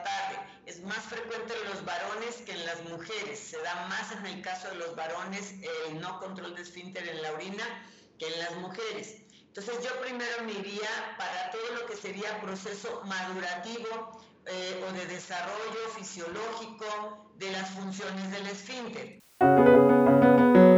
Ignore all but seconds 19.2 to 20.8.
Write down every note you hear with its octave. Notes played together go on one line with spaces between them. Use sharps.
C#3 F#4
B3 G#4
B4
C#3 G#4
B3
C#3
B3
B3
F#3